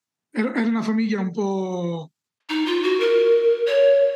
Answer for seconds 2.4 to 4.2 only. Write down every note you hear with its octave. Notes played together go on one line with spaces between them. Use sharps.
D#4
F4
F#4
A#4
C#5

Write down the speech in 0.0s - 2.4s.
era, era, una famiglia un po'